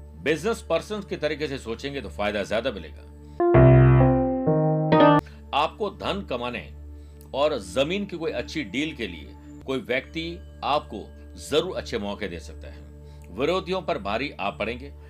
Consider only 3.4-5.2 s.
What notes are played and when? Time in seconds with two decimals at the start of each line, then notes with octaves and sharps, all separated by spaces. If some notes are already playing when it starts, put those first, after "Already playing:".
Already playing: F4
3.54 C2
4.00 C4
4.47 D#3
4.92 D#3 D#4
5.00 D4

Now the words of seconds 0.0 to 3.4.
बिज़नेस पर्सन के तरीके से सोचेंगे तो फ़ायदा ज़्यादा मिलेगा।